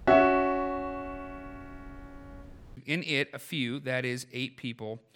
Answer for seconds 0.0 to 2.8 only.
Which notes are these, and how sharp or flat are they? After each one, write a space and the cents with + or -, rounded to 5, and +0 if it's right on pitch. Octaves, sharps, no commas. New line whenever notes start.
C#4 +15 F#4 +0 E5 +0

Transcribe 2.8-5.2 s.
me, in it a few, that is eight people,